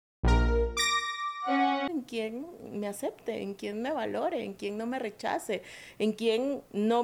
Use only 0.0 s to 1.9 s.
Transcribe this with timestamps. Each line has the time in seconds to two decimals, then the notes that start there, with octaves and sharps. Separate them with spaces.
0.23 A#1 A#4
0.77 D6 A#6
1.44 C#4 F#5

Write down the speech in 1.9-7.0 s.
en quien me acepte, en quien me valore, en quien no me rechace, en quien no